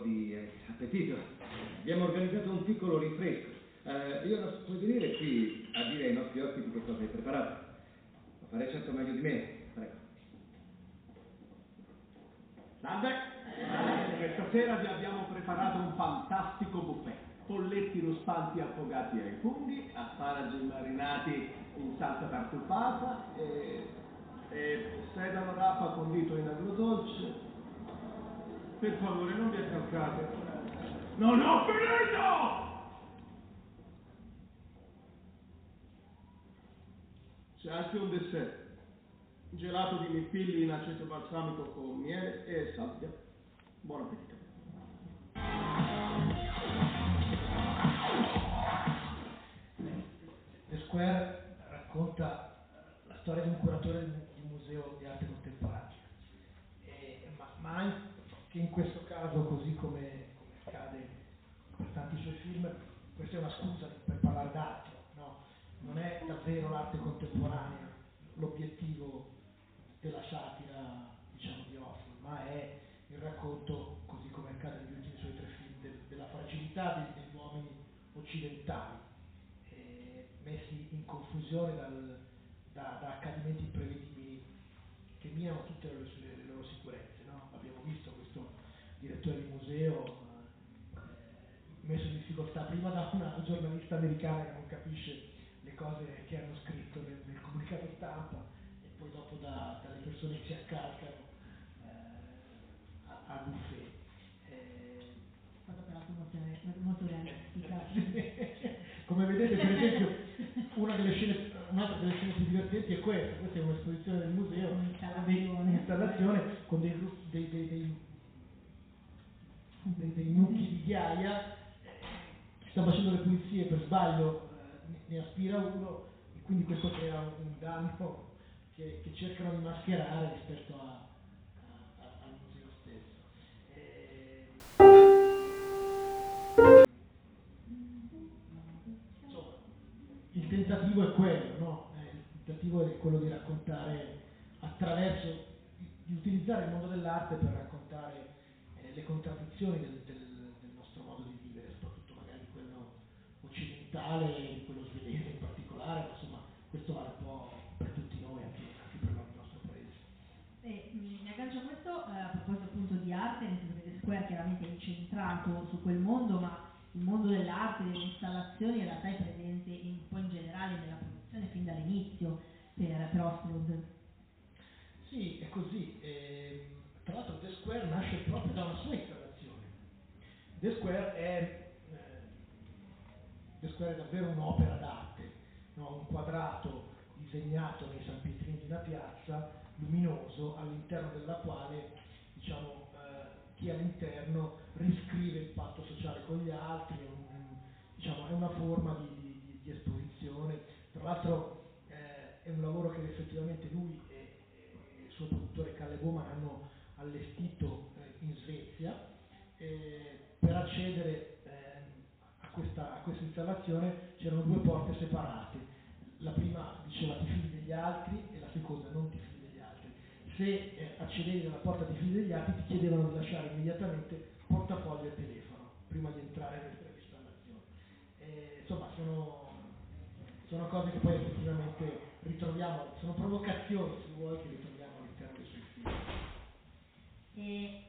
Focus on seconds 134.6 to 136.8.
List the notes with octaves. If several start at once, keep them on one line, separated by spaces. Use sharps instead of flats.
G4
A#4
C5